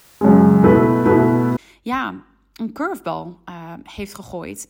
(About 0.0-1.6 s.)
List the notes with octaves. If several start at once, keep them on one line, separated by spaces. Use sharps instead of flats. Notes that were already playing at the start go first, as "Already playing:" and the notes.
F#2 C#3 G#3
B2 A3 E4 B4
B2 A3 E4 B4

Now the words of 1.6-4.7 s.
ja, een curveball uh, heeft gegooid.